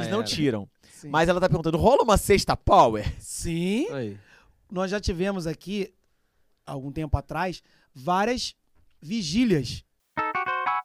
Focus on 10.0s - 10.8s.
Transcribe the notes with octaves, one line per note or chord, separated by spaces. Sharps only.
D#4 A4
F#4 G4
F#4 C5
F#5 G#5 B5 C#6 E6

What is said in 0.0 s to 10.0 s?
eles não era. tiram. sim. Mas ela tá perguntando: rola uma sexta Power? Sim. Aí. Nós já tivemos aqui, algum tempo atrás, várias vigílias.